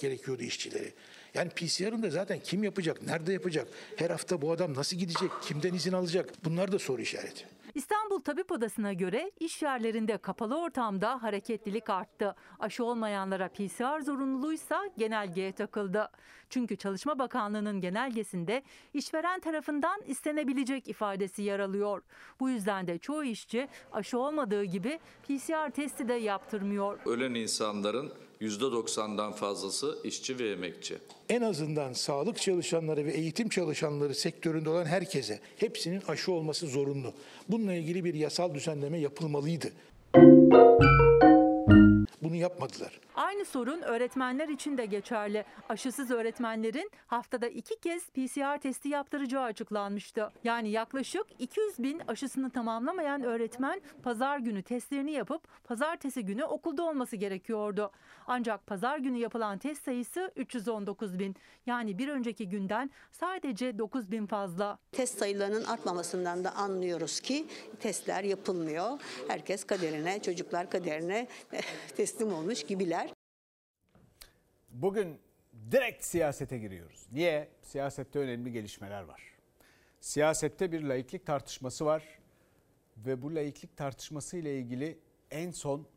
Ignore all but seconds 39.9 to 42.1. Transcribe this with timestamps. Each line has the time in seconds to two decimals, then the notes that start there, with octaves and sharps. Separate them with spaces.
40.14 D3 C4 E4 F4 C5
40.51 F#4 A#4 B4 D#5 F5
40.79 G#1 C#3 E6 F#6 D7
40.99 A#4
41.21 D#4 C5 F#5
41.67 G1 G#2 G#3 D#4 F6